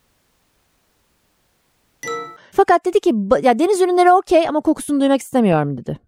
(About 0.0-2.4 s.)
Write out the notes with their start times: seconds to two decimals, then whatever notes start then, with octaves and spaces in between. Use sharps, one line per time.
2.03 D3 F3 A#4 E6 B6